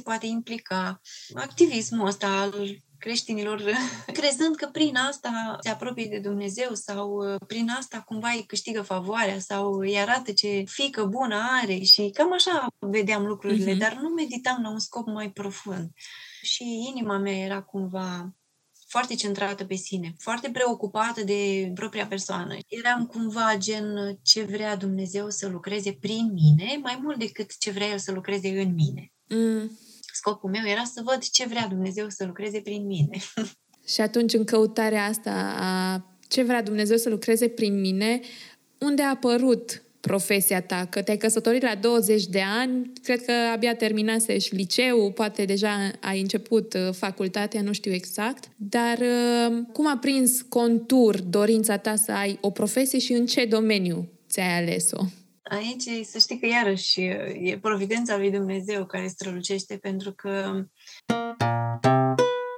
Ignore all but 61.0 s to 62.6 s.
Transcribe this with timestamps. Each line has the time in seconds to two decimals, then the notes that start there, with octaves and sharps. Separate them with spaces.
61.10 A#3
61.41 A#2
61.84 C3
62.19 B4